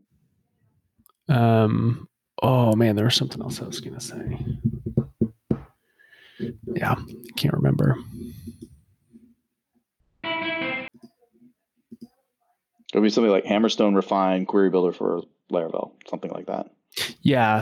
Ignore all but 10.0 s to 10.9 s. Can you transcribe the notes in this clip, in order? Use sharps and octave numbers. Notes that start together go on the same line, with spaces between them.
E4
E4
C4